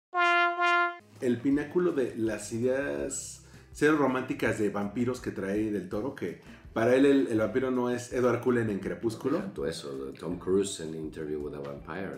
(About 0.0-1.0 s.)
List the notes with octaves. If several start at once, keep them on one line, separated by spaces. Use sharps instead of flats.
F4
F4